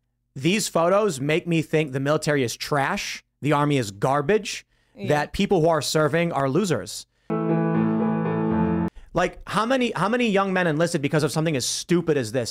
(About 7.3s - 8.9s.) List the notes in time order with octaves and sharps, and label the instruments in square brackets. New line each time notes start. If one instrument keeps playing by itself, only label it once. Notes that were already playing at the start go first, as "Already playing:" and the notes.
Already playing: [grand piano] E3 A3
E3
A2
E3
A2
F2